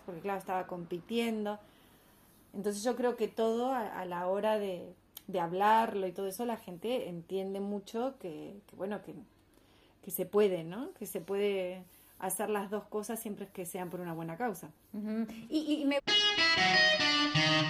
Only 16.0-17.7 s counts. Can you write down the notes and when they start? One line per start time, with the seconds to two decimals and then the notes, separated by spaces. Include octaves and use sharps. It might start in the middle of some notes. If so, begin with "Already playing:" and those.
16.08 G#4
16.38 E4
16.57 F#3
16.74 D#5
17.00 D4
17.35 D#3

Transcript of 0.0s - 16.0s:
porque, claro, estaba compitiendo. Entonces yo creo que todo a la hora de, de hablarlo y todo eso, la gente entiende mucho que, bueno, que, que, se puede, ¿no? Que se puede hacer las dos cosas siempre que sean por una buena causa. y, y, me